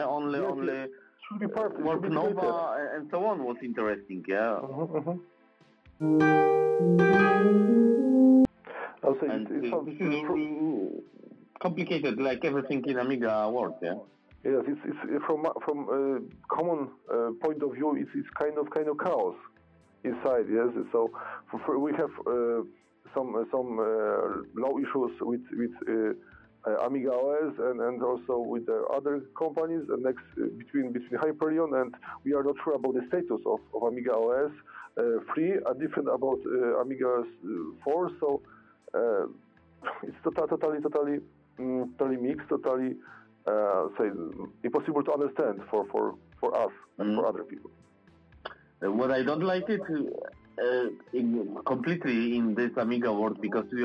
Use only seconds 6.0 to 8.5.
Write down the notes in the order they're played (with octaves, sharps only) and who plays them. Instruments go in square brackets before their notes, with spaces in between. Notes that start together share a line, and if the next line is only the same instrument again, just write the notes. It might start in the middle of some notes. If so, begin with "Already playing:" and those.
Already playing: [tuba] D#3 [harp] G#4 A#4
[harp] G4
[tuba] F3
[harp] G4
[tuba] G3 [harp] G4
[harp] G#4
[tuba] G#3
A#3
C4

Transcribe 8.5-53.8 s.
Say And it, it sounds this is complicated, like everything in Amiga world, yeah. Yes, it's, it's from from uh, common uh, point of view, it's, it's kind of kind of chaos inside. Yes, so for, for, we have uh, some uh, some uh, law issues with with uh, uh, Amiga OS and, and also with the other companies and next uh, between between Hyperion and we are not sure about the status of, of Amiga OS uh, 3 are different about uh, Amiga OS uh, 4. So it's tota- totally totally mm, totally mixed, totally uh, say impossible to understand for for for us and for Mhm. other people. Uh, what I don't like it uh, in, completely in this Amiga world because we